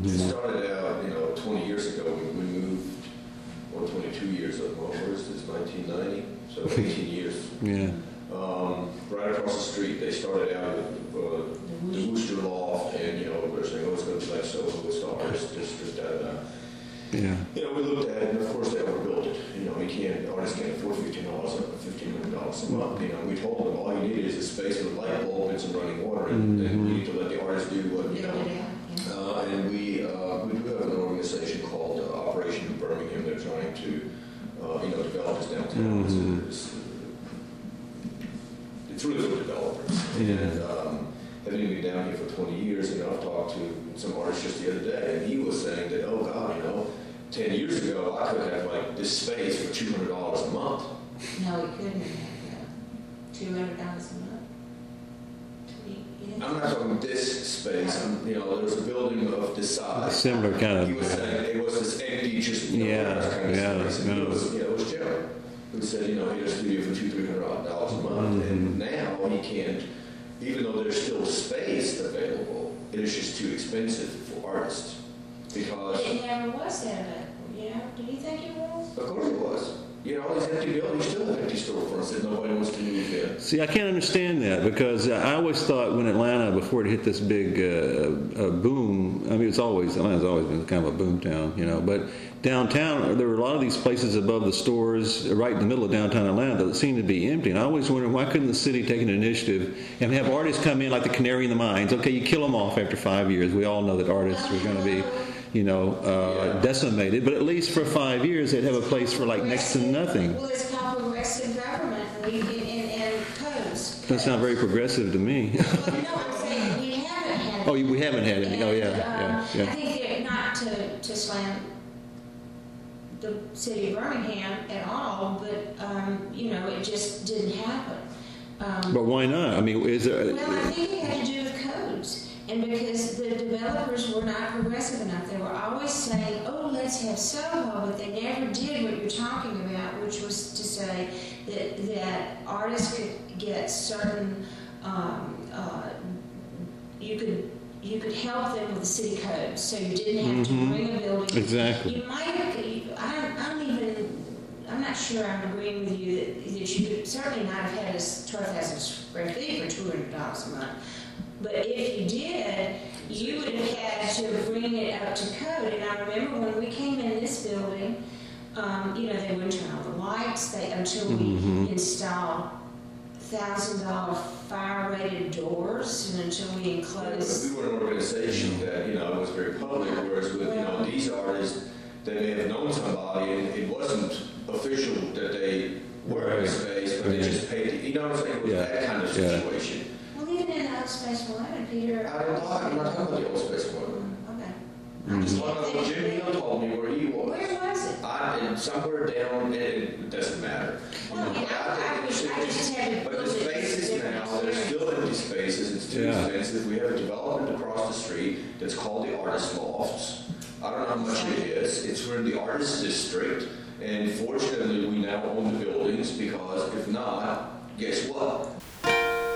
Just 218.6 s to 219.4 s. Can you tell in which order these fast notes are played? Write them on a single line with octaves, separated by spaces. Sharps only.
F4 A#4 G5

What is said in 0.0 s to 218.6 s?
It started out, you know, 20 years ago, we, we moved, or 22 years ago, where is this, 1990? So 18 years. yeah Um, right across the street, they started out at uh, the Wooster Loft, and, you know, they're saying, oh, it's going to be like Soho, it's the artist district, da, da, da. yeah You know, we looked at it, and of course, they overbuilt it. You know, you can't, artists can't afford fifteen dollars, fifteen hundred dollars a month. You know, we told them, all you need is a space with a light bulb and some running water, and, and you need to let the artist do what, you know. yeah. Uh, and we, uh, we do have an organization called Operation New Birmingham. They're trying to, uh, you know, develop this downtown. It's- it's, It's really for developers. And um, having been down here for 20 years, you know, I've talked to some artists just the other day, and he was saying that, oh God, you know, 10 years ago I could have like this space for $200 a month. No, we couldn't have that. Two hundred dollars a month. Twenty- yeah. I'm not talking this space. I'm, you know, there was a building of this size. Similar kind of- He was saying it was this empty, just you know, Yeah, warehouse kind of yeah, space. And yeah. it was, you know, it was Joe who said, you know, he had a studio for two, three hundred dollars a month, and mm-hmm. now he can't. Even though there's still space available, it is just too expensive for artists because. It never was that available, you know? Do you think it was? Of course it was. You know, these empty buildings still have empty storefronts that nobody wants to in. See, I can't understand that because I always thought when Atlanta, before it hit this big uh, uh, boom, I mean, it's always, Atlanta's always been kind of a boom town, you know, but downtown, there were a lot of these places above the stores, right in the middle of downtown Atlanta, that seemed to be empty. And I always wondered, why couldn't the city take an initiative and have artists come in like the canary in the mines? Okay, you kill them off after five years. We all know that artists are going to be, you know, uh, Yeah. decimated, but at least for five years, they'd have a place for like next to nothing. Well, it's called progressive government and, and, and codes. Doesn't very progressive to me. Well, no, I'm saying we haven't had. Oh, we haven't had any. Oh, yeah, And, yeah, yeah. I think not to, to slam the city of Birmingham at all, but, um, you know, it just didn't happen. Um, But why not? I mean, is there? Well, I think it had to do with codes. And because the developers were not progressive enough, they were always saying, oh, let's have Soho, but they never did what you're talking about, which was to say that, that artists could get certain, um, uh, you could, you could help them with the city code, so you didn't have to bring a building. Mm-hmm. Exactly. You might, I don't, I don't even, I'm not sure I'm agreeing with you that, that you could certainly not have had a twelve thousand square feet for two hundred dollars a month. But if you did, you would have had to bring it up to code. And I remember when we came in this building, um, you know, they wouldn't turn on the lights, they, until we installed thousand dollar fire rated doors and until we But enclosed. we were an organization that, you know, was very public, whereas with, you know, these artists, they may have known somebody and it wasn't official that they were in Right. space, but they just paid, you know what I'm saying? It was Yeah. that kind of situation. Well, even in the Space One, Peter. Uh, I don't talk, I'm not talking about the old space one. Okay. I just Well, can't think- Jim Neal told me where he was. Where was it? I, and somewhere down, it, it doesn't matter. Well, yeah, I- I wish- I just had to But the build it. spaces now, there's still empty spaces, it's too Yeah. expensive. We have a development across the street that's called the Artist Lofts. I don't know how much it is, it's we're in the Artist District, and fortunately, we now own the buildings, because if not, guess what?